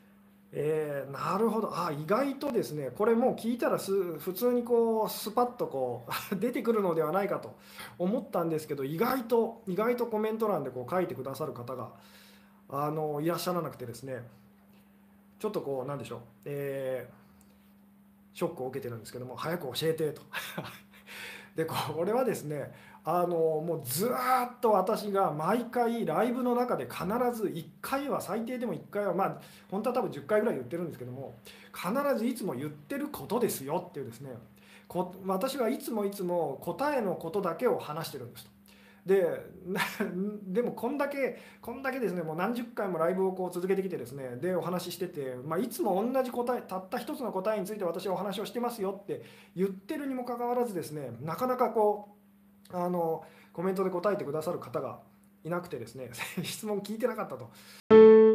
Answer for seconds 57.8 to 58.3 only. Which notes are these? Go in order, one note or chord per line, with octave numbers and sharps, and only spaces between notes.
A3 A4